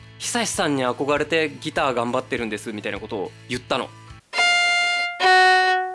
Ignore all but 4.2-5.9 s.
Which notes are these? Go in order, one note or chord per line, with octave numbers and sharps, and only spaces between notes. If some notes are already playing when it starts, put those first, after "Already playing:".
F5
F#4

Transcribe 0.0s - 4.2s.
久志さんに憧れてギター頑張ってるんですみたいなことを言ったの。